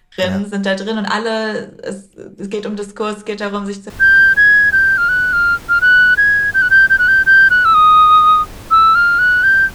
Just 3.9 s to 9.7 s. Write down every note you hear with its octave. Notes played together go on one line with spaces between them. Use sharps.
G6
G#6
G6
F6
F#6
F6
F6
F#6
G#6
G6
F#6
G6
G6
F#6
G6
G6
F#6
E6
D#6
E6
F6
F#6
G6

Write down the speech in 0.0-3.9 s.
Ja. sind da drin und alle, es, es geht um Diskurs, es geht darum, sich zu